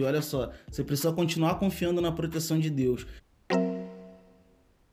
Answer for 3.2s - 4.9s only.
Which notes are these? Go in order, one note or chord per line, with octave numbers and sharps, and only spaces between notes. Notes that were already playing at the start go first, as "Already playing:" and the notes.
F#3 C4 A#4 E5